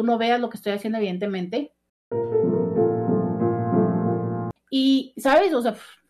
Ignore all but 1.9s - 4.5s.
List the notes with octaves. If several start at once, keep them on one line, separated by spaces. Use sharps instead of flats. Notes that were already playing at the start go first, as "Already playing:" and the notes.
A#2 A#4
A4
F3 A3
A#4
A#2 A4
F3 A3
A#2
F3 A3
A#2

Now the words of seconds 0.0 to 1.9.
no veas lo que estoy haciendo, evidentemente.